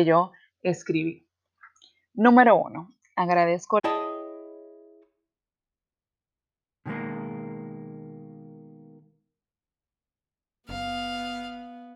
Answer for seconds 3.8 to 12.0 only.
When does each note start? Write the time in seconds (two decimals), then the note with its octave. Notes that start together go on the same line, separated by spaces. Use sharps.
3.84 E4 G#4 C#5 D#5 G5 A5
6.86 B2 D#3 G3 G#3 A#3
10.69 F#1 B3 F5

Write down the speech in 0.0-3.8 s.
yo escribí. Número uno, agradezco